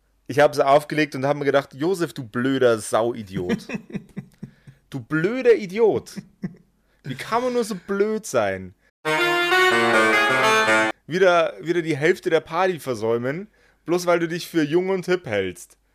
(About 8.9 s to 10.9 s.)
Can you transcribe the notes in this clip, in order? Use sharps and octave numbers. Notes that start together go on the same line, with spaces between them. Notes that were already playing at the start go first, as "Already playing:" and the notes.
D#3
F4
F#4
A#2
A2
G#4
C3
A3
A2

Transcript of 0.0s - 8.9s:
ich habe sie aufgelegt und habe mir gedacht, Josef, du blöder Sauidiot. du blöder Idiot. Wie kann man nur so blöd sein?